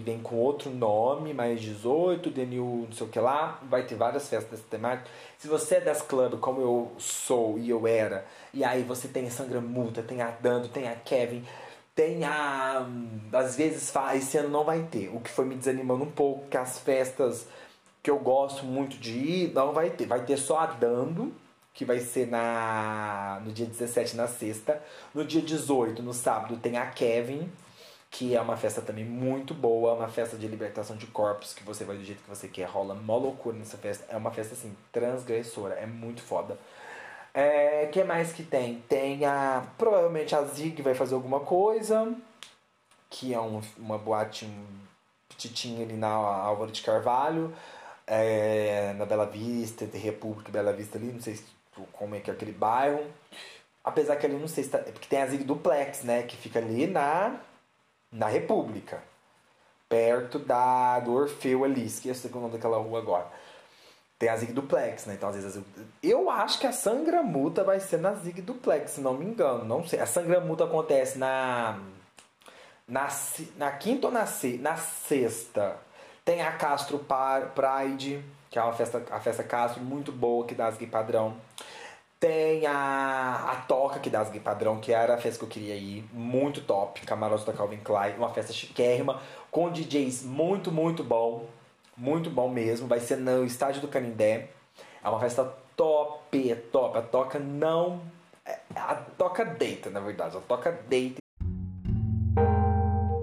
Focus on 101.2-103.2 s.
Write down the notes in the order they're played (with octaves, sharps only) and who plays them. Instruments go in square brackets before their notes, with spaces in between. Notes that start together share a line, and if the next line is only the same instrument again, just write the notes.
[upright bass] F#2
F2 A2
[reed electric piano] G#3 A#4 G5